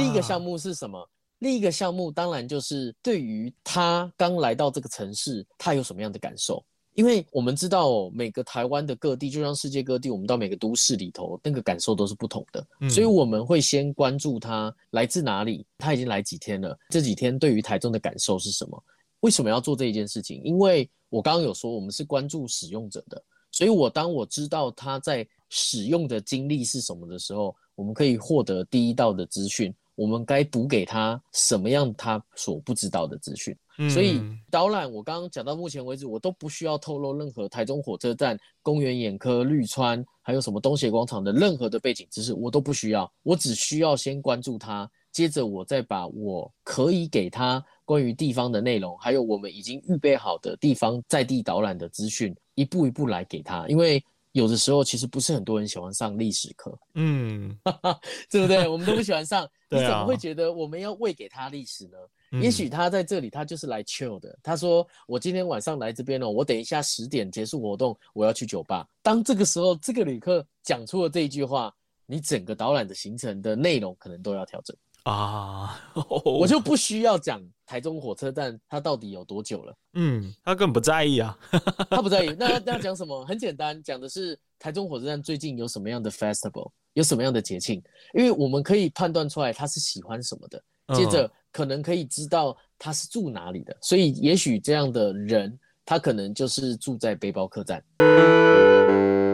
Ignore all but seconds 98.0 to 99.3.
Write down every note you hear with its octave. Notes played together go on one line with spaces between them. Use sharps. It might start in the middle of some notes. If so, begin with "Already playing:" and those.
Already playing: D#3 A4 B4
E3
G2
G2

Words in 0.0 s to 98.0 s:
另一个项目是什么？另一个项目当然就是对于他刚来到这个城市，他有什么样的感受？因为我们知道哦，每个台湾的各地，就像世界各地，我们到每个都市里头，那个感受都是不同的。嗯，所以我们会先关注他来自哪里，他已经来几天了，这几天对于台中的感受是什么？为什么要做这一件事情？因为我刚刚有说，我们是关注使用者的，所以我当我知道他在使用的经历是什么的时候，我们可以获得第一道的资讯。我们该补给他什么样他所不知道的资讯？嗯，所以导览我刚刚讲到目前为止，我都不需要透露任何台中火车站、公园眼科、绿川，还有什么东协广场的任何的背景知识，我都不需要。我只需要先关注他，接着我再把我可以给他关于地方的内容，还有我们已经预备好的地方在地导览的资讯，一步一步来给他，因为。有的时候其实不是很多人喜欢上历史课，嗯，对不对？我们都不喜欢上， 你怎么会觉得我们要喂给他历史呢？啊、也许他在这里，他就是来 chill 的。他说：“我今天晚上来这边哦，我等一下十点结束活动，我要去酒吧。”当这个时候，这个旅客讲出了这一句话，你整个导览的行程的内容可能都要调整啊！我就不需要讲台中火车站它到底有多久了。嗯，他根本不在意啊，他不在意。那那讲什么？很简单，讲的是台中火车站最近有什么样的 festival，有什么样的节庆，因为我们可以判断出来他是喜欢什么的。接着可能可以知道他是住哪里的，所以也许这样的人，他可能就是住在背包客栈，